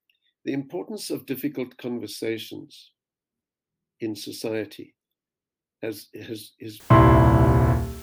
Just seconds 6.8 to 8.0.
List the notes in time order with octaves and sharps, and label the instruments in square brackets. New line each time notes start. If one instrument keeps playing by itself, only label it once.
[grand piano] D#1 C2 E4 C6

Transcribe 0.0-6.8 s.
the importance of difficult conversations in society has, has,